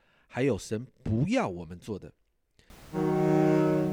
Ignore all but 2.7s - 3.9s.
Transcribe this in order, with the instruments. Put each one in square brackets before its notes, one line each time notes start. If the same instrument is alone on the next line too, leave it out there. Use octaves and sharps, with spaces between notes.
[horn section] D#3 F#3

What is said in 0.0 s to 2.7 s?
还有神不要我们做的。